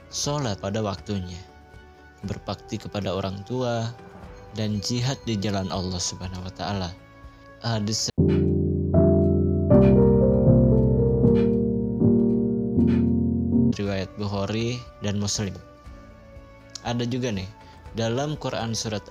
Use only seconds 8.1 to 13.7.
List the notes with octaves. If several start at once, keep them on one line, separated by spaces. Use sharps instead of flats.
F2 D3 G3
F2 D3 G3 E5
C2 A#2 G3 A#3 D5
A#4
C5
C2 A#2 G3 A#3 C5
A4
A#4
A#2 G3 A#3 A#4
A#2 G3 A#3
F2 C3 G3 A#3
C3 G3 A#3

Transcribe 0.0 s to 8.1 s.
sholat pada waktunya. Berbakti kepada orang tua dan jihad di jalan Allah Subhanahu wa taala hadis